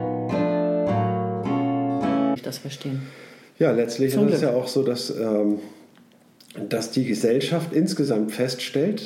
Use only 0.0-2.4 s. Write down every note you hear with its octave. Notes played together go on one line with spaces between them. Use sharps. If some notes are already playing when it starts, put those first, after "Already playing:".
Already playing: A#2 F#3 B3 D#4
F3 A3 D4
A2 F#3 A#3
B2 G#3 C#4 F4 A4
C#3 E3 A3 C#4 E4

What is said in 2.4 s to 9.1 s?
ich das verstehen. Ja, letztlich ist es ja auch so, dass ähm, dass die Gesellschaft insgesamt feststellt,